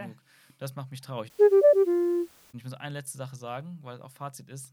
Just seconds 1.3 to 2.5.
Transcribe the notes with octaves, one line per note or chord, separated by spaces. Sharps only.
G#4
G4
D5
G4
F4